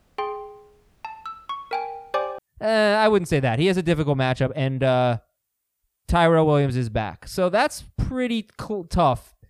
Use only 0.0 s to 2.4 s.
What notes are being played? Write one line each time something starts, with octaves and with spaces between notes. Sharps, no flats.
G#4 G5 C6
A5
E6
C#6
A#4 G5 G#5
G4 C5 D5 G5 G#5 D6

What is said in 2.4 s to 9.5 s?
uh, I wouldn't say that he has a difficult matchup, and uh, Tyrell Williams is back, so that's pretty cl- tough.